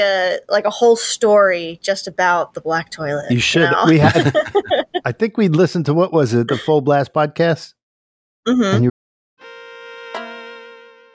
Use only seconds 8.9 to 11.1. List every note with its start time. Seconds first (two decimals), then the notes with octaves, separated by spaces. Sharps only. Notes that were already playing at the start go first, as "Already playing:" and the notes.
9.40 A#4 C5
10.15 A#3 E4